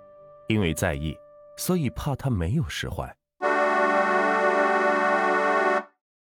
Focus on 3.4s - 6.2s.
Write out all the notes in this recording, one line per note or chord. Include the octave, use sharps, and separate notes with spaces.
G3 A3 D4 F#4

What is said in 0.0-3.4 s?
因为在意，所以怕他没有释怀，